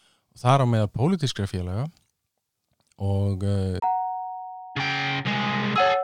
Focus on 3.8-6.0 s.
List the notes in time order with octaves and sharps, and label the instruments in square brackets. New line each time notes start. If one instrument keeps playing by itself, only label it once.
[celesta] F#5 A#5
[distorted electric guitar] C#3 G5
C2 G#3
[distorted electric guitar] G#4 A4 [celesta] C#5 F#5 E6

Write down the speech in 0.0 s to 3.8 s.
þar á meðal pólitískra félaga og